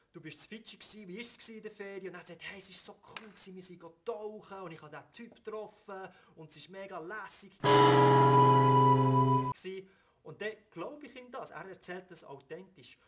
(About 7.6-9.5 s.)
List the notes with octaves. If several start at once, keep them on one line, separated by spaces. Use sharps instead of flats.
C3 G#4 D5 B5